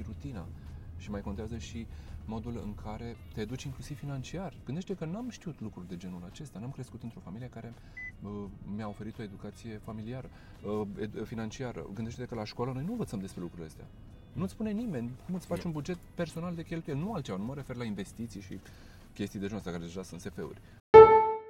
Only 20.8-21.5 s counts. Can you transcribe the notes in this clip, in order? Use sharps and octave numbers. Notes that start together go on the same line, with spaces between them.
A4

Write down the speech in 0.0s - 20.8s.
rutina. Și mai contează și modul în care te educi inclusiv financiar. Gândește că n-am știut lucruri de genul acesta. N-am crescut într-o familie care uh, mi-a oferit o educație familiară, uh, ed- financiară. Gândește că la școală noi nu învățăm despre lucrurile astea. Nu-ți spune nimeni cum îți faci Nu. un buget personal de cheltuieli. Nu altceva, nu mă refer la investiții și chestii de genul ăsta care deja sunt SF-uri.